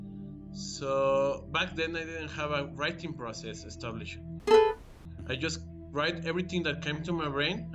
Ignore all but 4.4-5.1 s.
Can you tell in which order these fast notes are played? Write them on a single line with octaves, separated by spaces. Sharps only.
G#4 A4 B4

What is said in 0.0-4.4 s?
So back then I didn't have a writing process established.